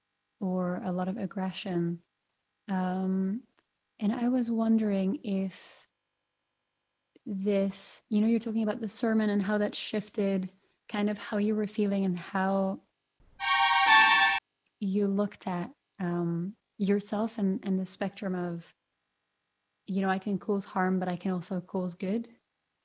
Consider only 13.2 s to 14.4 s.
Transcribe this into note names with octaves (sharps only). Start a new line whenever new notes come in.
G5 A#5 C#6
A5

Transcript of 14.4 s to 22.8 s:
you looked at um, yourself and, and the spectrum of, you know, I can cause harm, but I can also cause good.